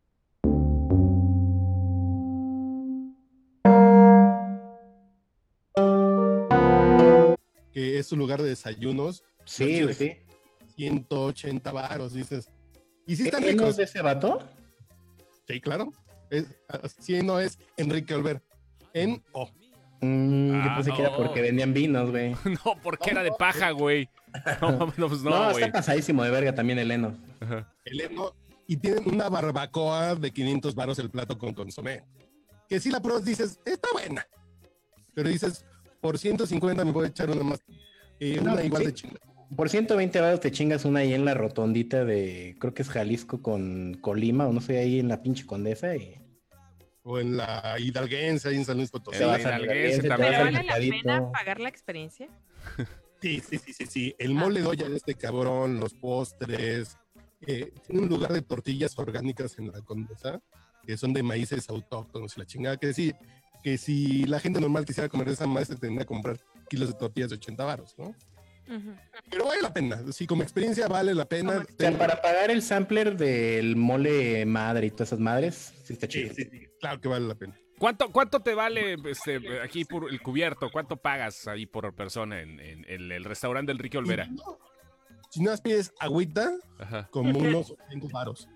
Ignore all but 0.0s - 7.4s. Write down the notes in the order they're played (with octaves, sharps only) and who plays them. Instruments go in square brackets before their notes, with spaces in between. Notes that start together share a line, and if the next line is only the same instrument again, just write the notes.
[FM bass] D2 [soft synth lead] C4
[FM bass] F#2
[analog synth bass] G3 [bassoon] A#3
[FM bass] G3 [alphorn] G4 [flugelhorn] D5
[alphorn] A#4
[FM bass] C#2 [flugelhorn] F3 [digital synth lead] B3 [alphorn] A#4
[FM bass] E3 [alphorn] B4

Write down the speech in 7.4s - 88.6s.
que es un lugar de desayunos. Sí, güey, sí. 180 varos, dices. ¿Y si están ricos? de ese vato? Sí, claro. Es, así no es Enrique Olver. En O. Mm, yo ah, pensé que era porque vendían vinos, güey. no, porque era de paja, güey. No, no, pues no, no está pasadísimo de verga también el heno. El heno. Y tienen una barbacoa de 500 varos el plato con consomé. Que si la pruebas dices, está buena. Pero dices, por 150 me voy a echar una más. Eh, una igual de chingada. Por 120 varos te chingas una ahí en la rotondita de, creo que es Jalisco con Colima, o no sé, ahí en la pinche Condesa. Y... O en la Hidalguense, ahí en San Luis Potosí. En la Hidalguense también. ¿Pero vale la pena pagar la experiencia? Sí, sí, sí, sí, sí. El mole ah. doya de este cabrón, los postres. Eh, tiene un lugar de tortillas orgánicas en la Condesa, que son de maíces autóctonos y la chingada. Que decir, que si la gente normal quisiera comer esa maíz, tendría que comprar kilos de tortillas de 80 baros, ¿no? Pero vale la pena, sí, como experiencia vale la pena. O sea, para pagar el sampler del mole madre y todas esas madres, sí está chido. Sí, sí, claro que vale la pena. ¿Cuánto, ¿Cuánto te vale este, aquí por el cubierto? ¿Cuánto pagas ahí por persona en, el restaurante del Enrique Olvera? Si no pides agüita, como unos 800 varos.